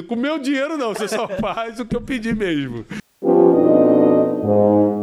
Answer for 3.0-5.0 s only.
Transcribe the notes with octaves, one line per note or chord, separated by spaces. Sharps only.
F3 G3 B3 C#4 F4 G4
F2 B2 D4 D#4 D#5
G#2